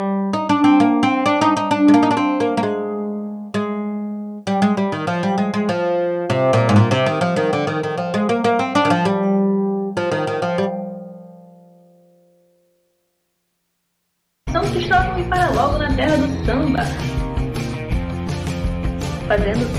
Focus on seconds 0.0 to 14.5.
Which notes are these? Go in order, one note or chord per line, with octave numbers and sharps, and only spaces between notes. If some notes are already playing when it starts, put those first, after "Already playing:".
Already playing: G3
D#4
D4
C4
A#3
C4
D4
D#4
D#4
D4
G#3
A#3
D#4
D4
C4
A#3
A#3
G#3
G#3
G3
G#3
G3
D#3
F3
G3
G#3
G#3
F3
C3
A#2
G#2
A#2
C3
D#3
F3
D#3
D3
D#3
D#3
F3
G#3
A#3
A#3
C4
D4
D#3
F3
G3
F3
D#3
D#3
F3
G3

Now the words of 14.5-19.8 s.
São Cristóvão e para logo na terra do samba. Fazendo